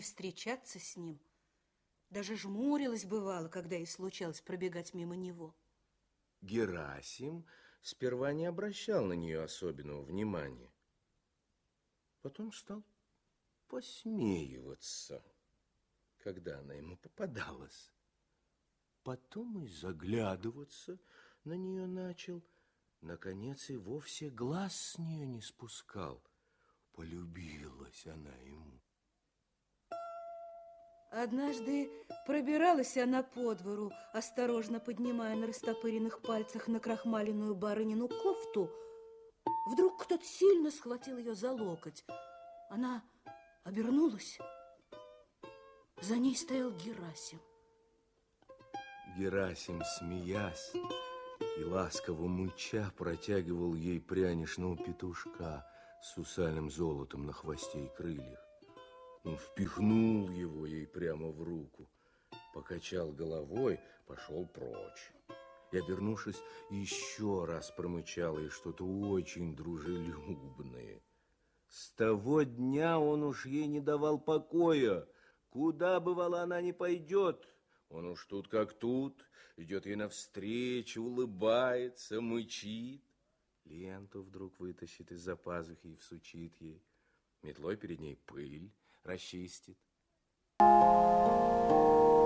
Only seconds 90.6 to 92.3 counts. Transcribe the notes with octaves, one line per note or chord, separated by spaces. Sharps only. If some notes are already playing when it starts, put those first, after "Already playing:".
Already playing: G#3 F4
F3
A#3
D#3